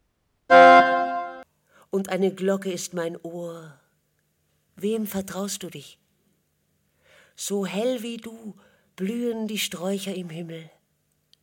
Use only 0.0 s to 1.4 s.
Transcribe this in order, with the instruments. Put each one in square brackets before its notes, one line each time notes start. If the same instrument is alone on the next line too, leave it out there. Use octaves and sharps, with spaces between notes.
[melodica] C4 F4 C5 F5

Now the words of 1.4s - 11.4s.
Und eine Glocke ist mein Ohr. Wem vertraust du dich? So hell wie du blühen die Sträucher im Himmel.